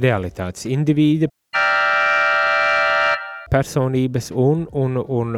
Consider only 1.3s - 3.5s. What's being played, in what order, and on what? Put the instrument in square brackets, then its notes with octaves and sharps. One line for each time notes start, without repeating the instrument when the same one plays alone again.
[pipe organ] D5 E5 G5 A#5 F6